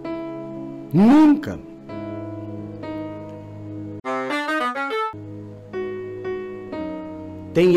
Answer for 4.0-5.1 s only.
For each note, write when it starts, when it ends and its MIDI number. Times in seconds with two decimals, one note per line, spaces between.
4.06 4.27 48
4.30 4.44 62
4.48 4.60 63
4.61 4.70 59
4.75 4.90 61
4.91 5.07 69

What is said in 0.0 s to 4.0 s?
Nunca.